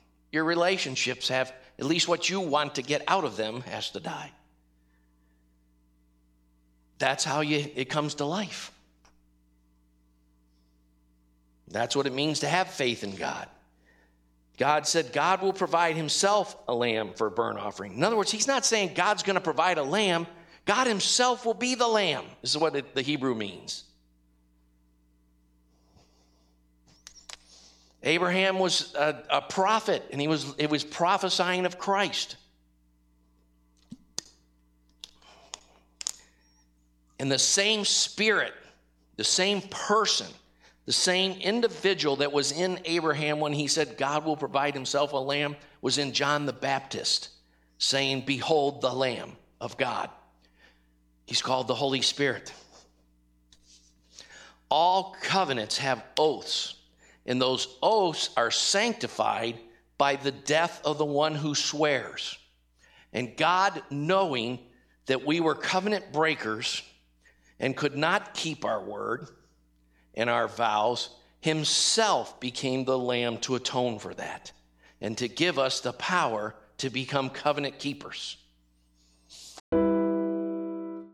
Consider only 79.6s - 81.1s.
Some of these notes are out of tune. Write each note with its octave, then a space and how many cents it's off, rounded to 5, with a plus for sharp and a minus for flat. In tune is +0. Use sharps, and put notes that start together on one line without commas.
G3 +5 E4 +0 B4 +0